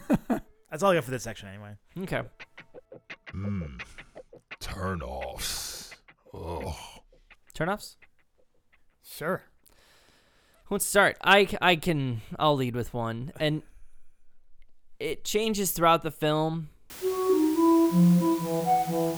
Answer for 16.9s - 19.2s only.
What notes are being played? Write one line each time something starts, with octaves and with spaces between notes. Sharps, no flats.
F#4
D#4
E4
F3
E4
E3
F#5
E3